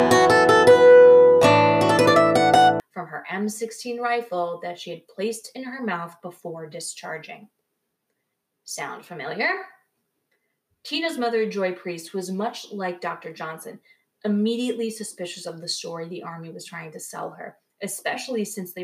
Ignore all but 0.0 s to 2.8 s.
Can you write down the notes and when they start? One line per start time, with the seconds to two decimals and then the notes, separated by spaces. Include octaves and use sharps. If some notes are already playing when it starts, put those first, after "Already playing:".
Already playing: F#2 E3 B3
0.11 F#4
0.30 A4
0.49 A4
0.67 B4
1.41 A2 E3 D4
1.81 F#4
1.89 A4
1.99 B4
2.07 D5
2.16 E5
2.35 F#5
2.54 F#5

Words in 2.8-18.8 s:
from her M16 rifle that she had placed in her mouth before discharging. Sound familiar? Tina's mother, Joy Priest, was much like Dr. Johnson, immediately suspicious of the story the Army was trying to sell her, especially since they